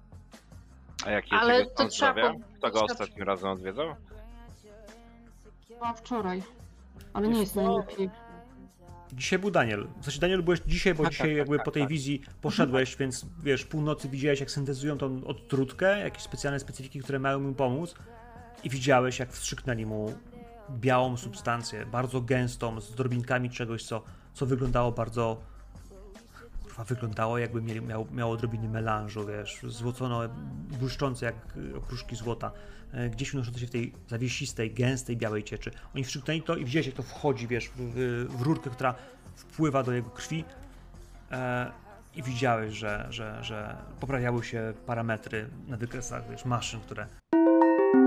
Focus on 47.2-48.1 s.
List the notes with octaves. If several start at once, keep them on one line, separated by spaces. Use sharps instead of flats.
E4
C5
A#5
G4
C4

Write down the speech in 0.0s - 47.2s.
A jaki Ale jest to trzeba Kto go ostatnim razem odwiedzał? Byłam wczoraj. Ale nie Wiesz jest co? najlepiej. Dzisiaj był Daniel. W sensie Daniel byłeś dzisiaj, bo Tak, dzisiaj tak, jakby tak, po tej tak. wizji poszedłeś, więc wiesz, północy widziałeś jak syntezują tą odtrutkę, jakieś specjalne specyfiki, które mają mu pomóc i widziałeś jak wstrzyknęli mu białą substancję, bardzo gęstą, z drobinkami czegoś, co, co wyglądało bardzo kurwa, wyglądało jakby mieli, miał, miało odrobiny melanżu, wiesz, złocono, błyszczące jak y, okruszki złota, e, gdzieś unoszące się w tej zawiesistej, gęstej, białej cieczy. Oni wstrzyknęli to i widziałeś jak to wchodzi, wiesz, w, w, w rurkę, która wpływa do jego krwi e, i widziałeś, że, że, że poprawiały się parametry na wykresach, wiesz, maszyn, które